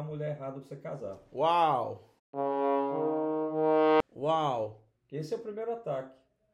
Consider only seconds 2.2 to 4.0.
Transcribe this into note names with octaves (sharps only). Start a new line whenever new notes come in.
C#3
D#3
D#3